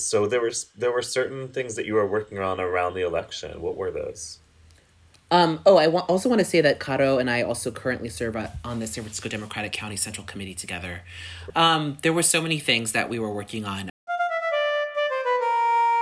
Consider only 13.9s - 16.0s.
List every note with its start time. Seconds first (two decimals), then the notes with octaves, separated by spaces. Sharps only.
14.08 F5
14.19 F5
14.30 E5
14.41 E5
14.52 D5
14.96 D5
15.11 C5
15.25 B4
15.40 A#4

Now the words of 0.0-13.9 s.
So there was there were certain things that you were working on around the election. What were those? Um, oh, I wa- also want to say that Caro and I also currently serve at, on the San Francisco Democratic County Central Committee together. Um, there were so many things that we were working on.